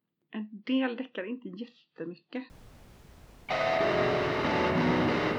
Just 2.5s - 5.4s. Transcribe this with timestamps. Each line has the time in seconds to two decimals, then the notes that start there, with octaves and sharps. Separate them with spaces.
3.51 C5 D#5 E5 F#5
3.81 E4 F#4 G#4 A4 D5 D#5
4.43 E2 F#3 A3 B3 D4
4.75 F2 D#3 F#3 B3 D#4 B4
5.08 D#4 G4 G#4 A#4 C5 D5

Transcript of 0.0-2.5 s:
En del deckare, inte jättemycket.